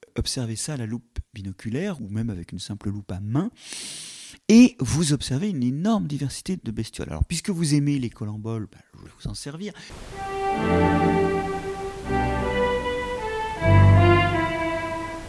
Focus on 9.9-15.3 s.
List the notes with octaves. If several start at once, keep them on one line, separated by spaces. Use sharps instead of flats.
G4
F2 E3 A3 D4
C2 B2 G3 D4 G4
B4
B4
A4
G1 G2 E3 E4
F4
E4